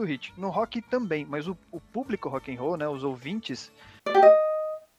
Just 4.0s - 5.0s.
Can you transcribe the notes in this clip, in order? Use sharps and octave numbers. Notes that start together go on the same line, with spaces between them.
D5
G4
D#5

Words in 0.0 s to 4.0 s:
hit. No rock também, mas o, o público rock and roll, né? Os ouvintes,